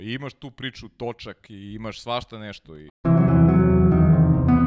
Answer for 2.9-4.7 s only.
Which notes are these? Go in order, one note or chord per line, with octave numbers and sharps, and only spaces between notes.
C3 E3
F#3
E2 E3
C3 F#3
E2
E2 D#3
C3
E2
B3